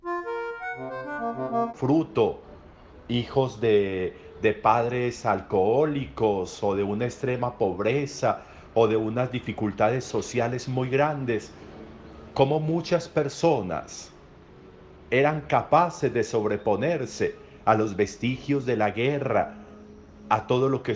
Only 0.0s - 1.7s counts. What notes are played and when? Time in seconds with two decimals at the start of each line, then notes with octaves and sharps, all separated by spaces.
0.05 F4
0.25 A#4
0.61 F#5
0.74 C3
0.89 C5
1.05 D4
1.19 A#3
1.33 C3
1.50 A#3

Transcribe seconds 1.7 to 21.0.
fruto hijos de, de padres alcohólicos o de una extrema pobreza o de unas dificultades sociales muy grandes, como muchas personas eran capaces de sobreponerse a los vestigios de la guerra, a todo lo que